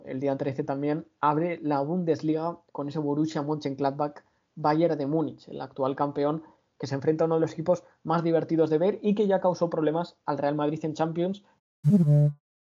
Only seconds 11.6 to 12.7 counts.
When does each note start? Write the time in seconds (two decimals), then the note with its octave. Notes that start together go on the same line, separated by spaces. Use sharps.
11.84 D3
11.91 G#3
11.98 F3
12.05 D3